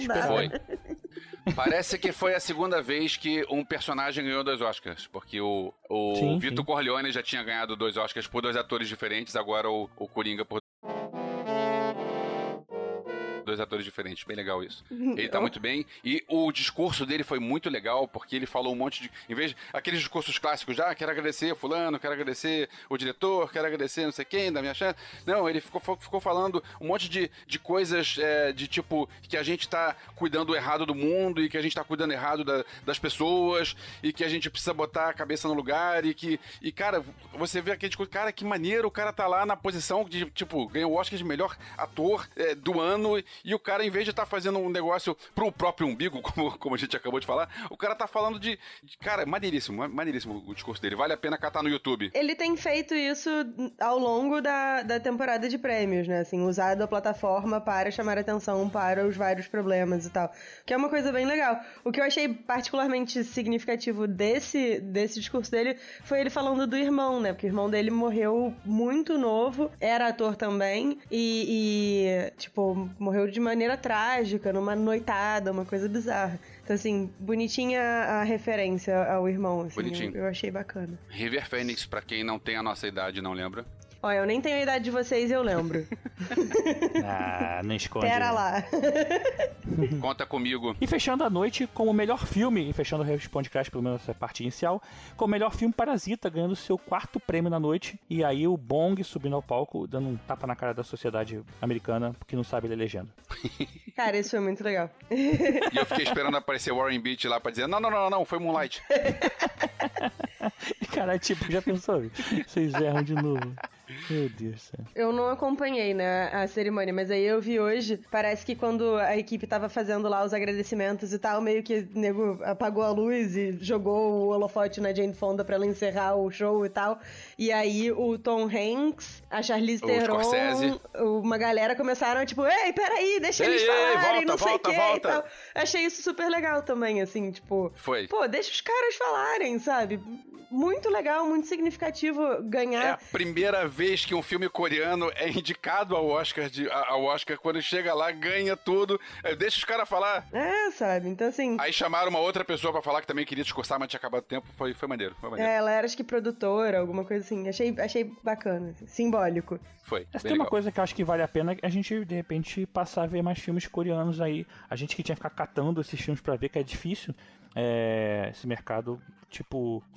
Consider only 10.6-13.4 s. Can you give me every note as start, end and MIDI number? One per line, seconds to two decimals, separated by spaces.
10.84 11.05 50
10.84 11.05 53
10.84 11.05 56
10.84 11.05 57
11.13 11.44 52
11.13 11.44 53
11.13 11.44 55
11.13 11.44 59
11.45 11.90 49
11.45 11.90 57
11.94 12.55 50
11.94 12.55 51
11.94 12.55 53
11.94 12.55 55
11.94 12.55 57
11.94 12.55 60
12.71 12.98 44
12.71 12.98 54
12.71 12.98 56
12.71 12.98 70
13.06 13.38 39
13.06 13.38 57
13.06 13.38 65
13.06 13.38 70
13.06 13.38 71